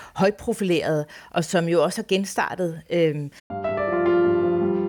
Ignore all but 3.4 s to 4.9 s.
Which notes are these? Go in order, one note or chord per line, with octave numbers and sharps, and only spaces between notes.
G2 F5
G2 E5
D5
F3
F4
F3 F4
G2
F3
G3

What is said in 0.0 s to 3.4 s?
højprofileret, og som jo også har genstartet øh,